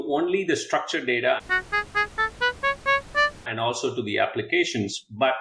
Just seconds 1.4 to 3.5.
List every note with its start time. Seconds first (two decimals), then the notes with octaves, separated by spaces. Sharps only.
1.50 F#4
1.73 G#4
1.95 G#4
2.18 A4
2.41 B4
2.64 C#5
2.86 C#5
3.16 D5